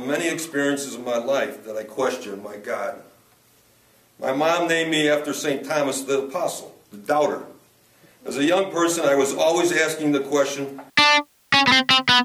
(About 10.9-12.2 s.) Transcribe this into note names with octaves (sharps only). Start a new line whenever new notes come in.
D4
C#4
B3
C4
C4
B3